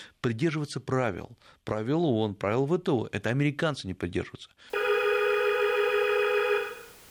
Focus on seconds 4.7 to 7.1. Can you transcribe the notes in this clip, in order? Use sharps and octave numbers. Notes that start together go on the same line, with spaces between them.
G#4 A#4 B4 G#5